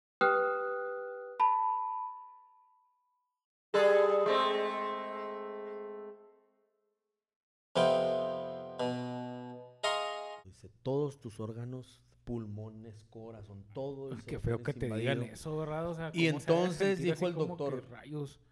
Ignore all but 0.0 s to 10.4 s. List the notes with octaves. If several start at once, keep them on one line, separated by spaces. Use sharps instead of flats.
G4 B4 G5 D#6 F6 F#6
A5 B5
G3 G#4 A4
G#3 A3 C4
F2 C3 B3 F4 G5
B2
G#4 D#5 F5 A#5 C6 C#6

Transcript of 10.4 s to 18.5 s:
Dice, todos tus órganos, pulmones, corazón, todo. Ay, ese Qué feo tienes que te invadido. digan eso, ¿verdad? O sea, Y ¿cómo se ha de entonces dijo el doctor, Rayos.